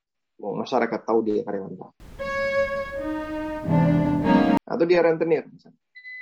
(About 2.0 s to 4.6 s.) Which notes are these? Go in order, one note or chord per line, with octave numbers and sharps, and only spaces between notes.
C#5
D#4
E2 G#2 C3 D4
F#3 G#3 A#3 B3 C#4 D#4